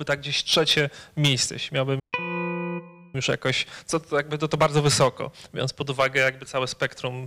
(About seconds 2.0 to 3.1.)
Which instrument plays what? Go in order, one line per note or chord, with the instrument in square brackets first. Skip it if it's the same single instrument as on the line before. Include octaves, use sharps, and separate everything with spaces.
[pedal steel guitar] F3 B4